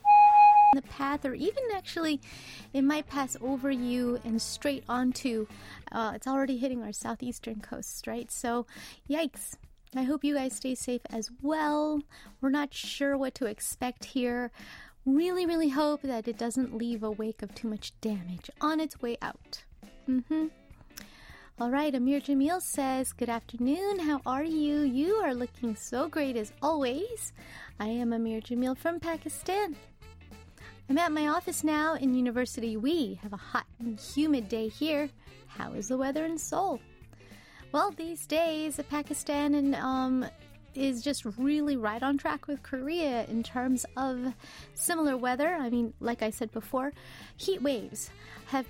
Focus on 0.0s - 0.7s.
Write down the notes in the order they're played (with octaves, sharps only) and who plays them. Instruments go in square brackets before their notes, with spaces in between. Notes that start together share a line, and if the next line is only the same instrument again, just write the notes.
[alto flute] G#5